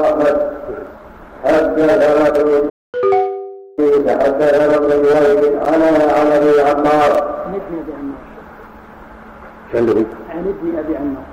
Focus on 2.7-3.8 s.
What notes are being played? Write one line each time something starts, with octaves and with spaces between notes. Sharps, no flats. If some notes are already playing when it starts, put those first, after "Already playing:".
B4
G4
F#5